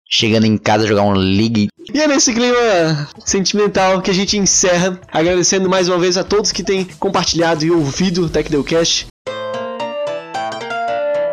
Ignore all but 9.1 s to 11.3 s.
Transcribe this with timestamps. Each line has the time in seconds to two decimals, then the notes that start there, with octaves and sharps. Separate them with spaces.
9.27 A2 C5
9.54 A#3
9.80 D4 A#5
10.07 E3 A5
10.34 A2 G5
10.52 G5
10.61 A#3
10.70 F5
10.88 D4
11.14 E3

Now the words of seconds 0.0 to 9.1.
Chegando em casa jogar um League. E é nesse clima sentimental que a gente encerra, agradecendo mais uma vez a todos que têm compartilhado e ouvido o TechDelcast.